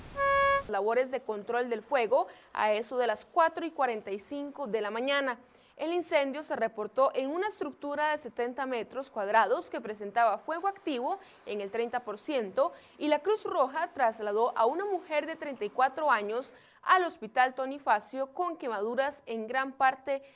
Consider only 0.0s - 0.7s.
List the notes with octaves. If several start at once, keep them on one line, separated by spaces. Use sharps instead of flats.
C#5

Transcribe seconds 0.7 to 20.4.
labores de control del fuego a eso de las 4 y 45 de la mañana. El incendio se reportó en una estructura de 70 metros cuadrados que presentaba fuego activo en el 30% y la Cruz Roja trasladó a una mujer de 34 años al hospital Tonifacio con quemaduras en gran parte